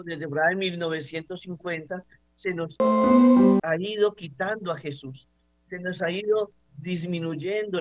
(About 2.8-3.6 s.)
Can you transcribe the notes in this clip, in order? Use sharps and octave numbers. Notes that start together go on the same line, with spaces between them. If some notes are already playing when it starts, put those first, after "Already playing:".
Already playing: A3 C5
B3
G3